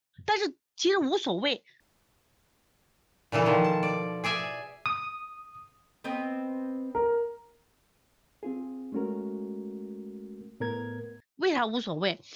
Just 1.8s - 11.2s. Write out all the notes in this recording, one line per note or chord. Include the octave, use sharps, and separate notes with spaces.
A#2 C#3 E3 A4
B2 D#3 F3
A5
D5
G#4 D5 E5 G#5
D#6
B3 C4 D#5
A#4
C4 F4 G#4
G#3 A3 C#4 F#4 A#4
A2 B3 A#4 G#6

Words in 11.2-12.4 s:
为啥无所谓？